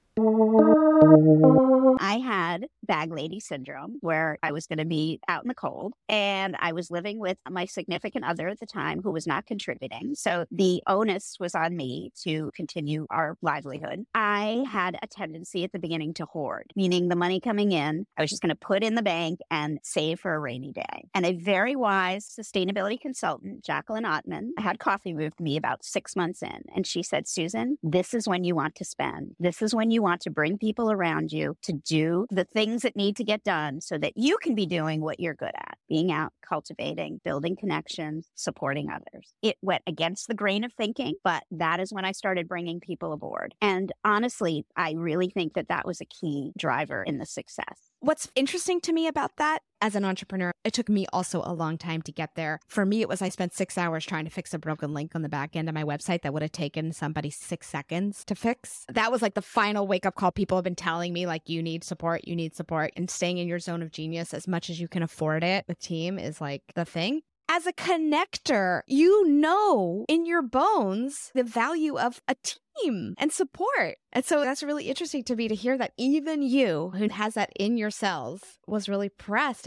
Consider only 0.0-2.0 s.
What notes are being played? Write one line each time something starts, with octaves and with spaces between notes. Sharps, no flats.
A3
D#4
D#3
C4